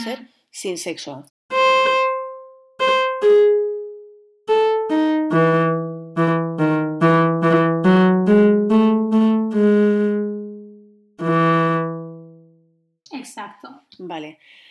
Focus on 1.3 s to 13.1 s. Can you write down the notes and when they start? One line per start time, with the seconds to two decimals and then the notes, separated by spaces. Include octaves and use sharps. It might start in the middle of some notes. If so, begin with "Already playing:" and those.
1.54 C5
2.80 C5
3.22 G#4
4.49 A4
4.90 D#4
5.32 E3
6.17 E3
6.59 D#3
7.02 E3
7.43 E3
7.85 F#3
8.27 G#3
8.70 A3
9.12 A3
9.54 G#3
11.22 E3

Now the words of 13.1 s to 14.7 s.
Exacto. Vale.